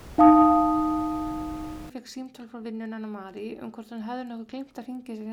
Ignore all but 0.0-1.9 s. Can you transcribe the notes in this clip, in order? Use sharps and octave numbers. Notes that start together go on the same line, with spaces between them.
D#4 F5 A5 D#6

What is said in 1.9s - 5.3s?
fekk símtöl frá vinnun hennar Mari um hvort hann hefði nokkuð glimt að ringa sér